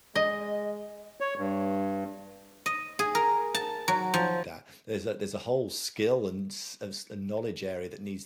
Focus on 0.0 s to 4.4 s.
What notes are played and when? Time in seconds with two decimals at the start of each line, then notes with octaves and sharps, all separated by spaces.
0.15 G#3 D#5
1.20 C#5
1.38 G2
2.66 D#5
2.99 G#4
3.15 A#4
3.54 A5
3.88 F#3
4.14 F3